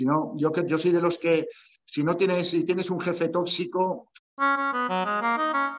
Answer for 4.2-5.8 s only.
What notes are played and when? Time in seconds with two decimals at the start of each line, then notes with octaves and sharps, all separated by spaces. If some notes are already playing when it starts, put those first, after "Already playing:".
4.40 C#4
4.57 C#4
4.73 B3
4.89 F#3
5.05 G#3
5.22 A#3
5.38 D#4
5.54 C#4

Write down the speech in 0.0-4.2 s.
no, yo, yo soy de los que, si no tienes, si tienes un jefe tóxico,